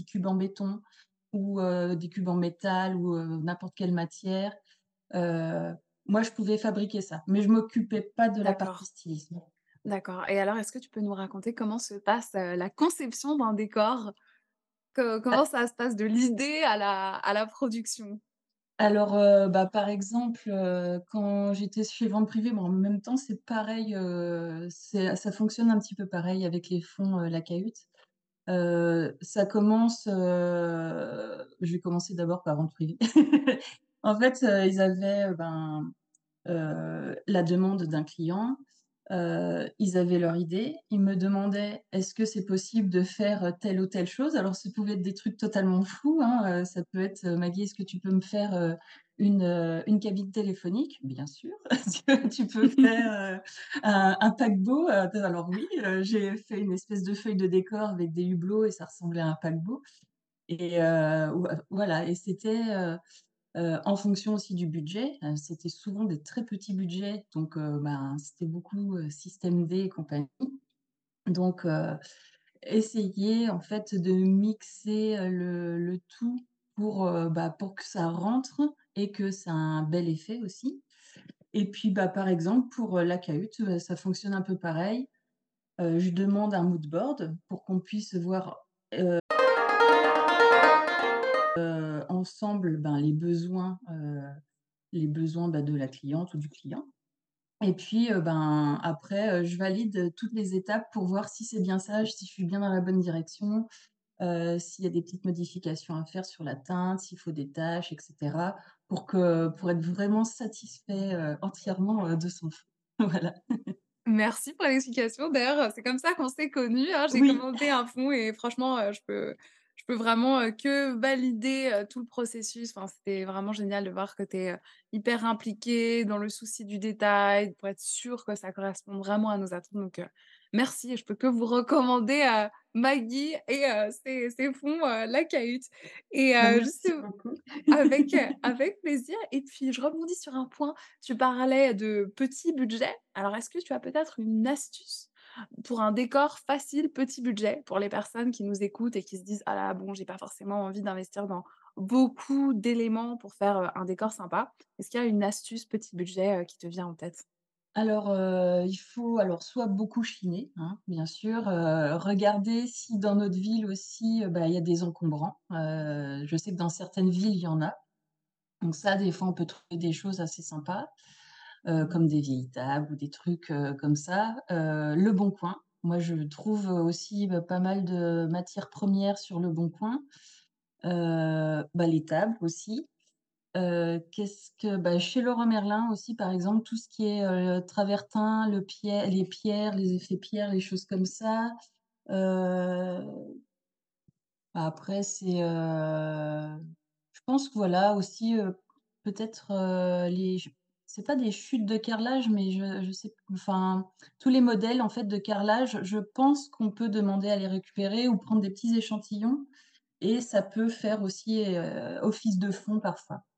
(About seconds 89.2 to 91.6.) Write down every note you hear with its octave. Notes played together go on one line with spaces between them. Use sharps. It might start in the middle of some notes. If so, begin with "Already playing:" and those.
D#5
C5
A#4
D#3 A#3 G#4
G#4
A#4
D#4
F4
D#3 A#3 D#4
D#4
F4
A#4
C3 F3 A#3 F4
D#4
F4
C3 F3 A#3 F4
C5
D#5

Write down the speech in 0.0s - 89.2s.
cubes en béton ou des cubes en métal ou n'importe quelle matière, moi, je pouvais fabriquer ça. Mais je m'occupais pas de la partie D'accord. stylisme. D'accord et alors, est-ce que tu peux nous raconter comment se passe, la conception d'un décor? Co comment A ça se passe de l'idée à la à la production? alors, heu, bah, par exemple, heu, quand j'étais vente privée, bon, en même temps, c'est pareil, c'est ça fonctionne un petit peu pareil avec les fonds, La Cahute. Ça commence, je vais commencer d'abord par vente privée. En fait, ils avaient, ben, la demande d'un client, heu, ils avaient leur idée, ils me demandaient: «Est-ce que c'est possible de faire, telle ou telle chose?» alors ça pouvait être des trucs totalement fous, hein, heu, ça peut être, heu: «Maggie, est-ce que tu peux me faire, une, une cabine téléphonique?» «Bien sûr». «Est-ce que tu peux faire, un un paquebot?» alors oui, j'ai fait une espèce de feuille de décor avec des hublots et ça ressemblait à un paquebot et voilà et c'était, heu, en fonction aussi du budget, heu, c'était souvent des très petits budgets donc heu, ben, c'était beaucoup, système D et compagnie donc essayer en fait de mixer, le tout pour, bah, pour que ça rentre et que ça a un bel effet aussi et puis, bah, par exemple, pour, La Cahute, ça fonctionne un peu pareil. Je demande un mood board pour qu'on puisse voir